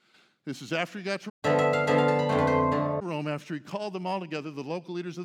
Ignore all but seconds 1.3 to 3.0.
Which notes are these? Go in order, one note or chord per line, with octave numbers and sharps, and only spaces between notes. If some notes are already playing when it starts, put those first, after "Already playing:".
D3 F3 B3 E5
E5
F5
D3 F3 B3 E5
F5
A5
B5
F2 D3 A3 C5
B4
C5
F2 D3 A3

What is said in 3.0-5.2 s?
Rome, after he called them all together, the local leaders of